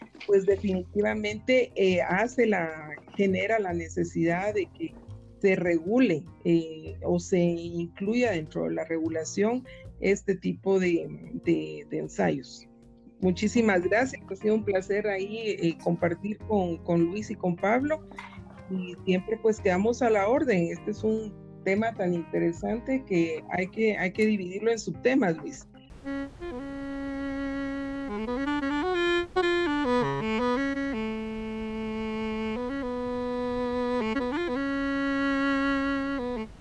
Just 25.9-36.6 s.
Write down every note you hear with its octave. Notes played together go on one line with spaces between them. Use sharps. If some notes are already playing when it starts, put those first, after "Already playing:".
C#4
F4
B3
C#4
G#3
A3
B3
C#4
D4
C#4
D4
F#4
F4
F#4
F4
D4
B3
C#3
A3
B3
C#4
C#4
A3
B3
C#4
B3
A3
C#4
B3
D4
F4
B3
C#4
B3
A3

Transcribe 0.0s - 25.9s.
pues definitivamente eh, hace la, genera la necesidad de que se regule eh, o se incluya dentro de la regulación este tipo de, ensayos. Muchísimas gracias, ha sido un placer ahí eh, compartir con, con, Luis y con Pablo y siempre pues quedamos a la orden. Este es un tema tan interesante que hay que, hay que dividirlo en subtemas, Luis.